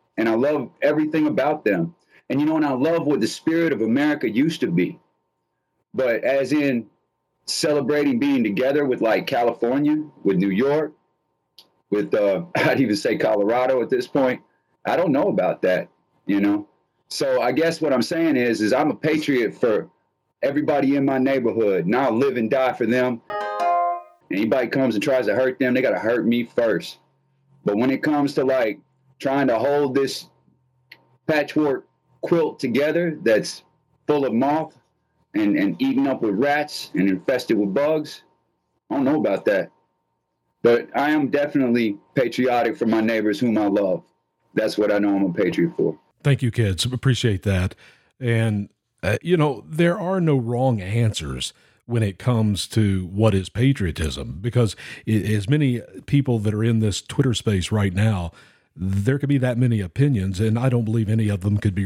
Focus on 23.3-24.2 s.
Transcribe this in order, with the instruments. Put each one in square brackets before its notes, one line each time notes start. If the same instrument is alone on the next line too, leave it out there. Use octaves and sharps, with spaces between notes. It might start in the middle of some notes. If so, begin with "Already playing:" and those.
Already playing: [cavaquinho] G#4 D#5
C5
F4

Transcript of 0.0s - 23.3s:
and I love everything about them. And you know, and I love what the spirit of America used to be but as in celebrating being together with like California, with New York, with uh, I'd even say Colorado at this point. I don't know about that, you know. So I guess what I'm saying is, is I'm a patriot for everybody in my neighborhood, and I'll live and die for them.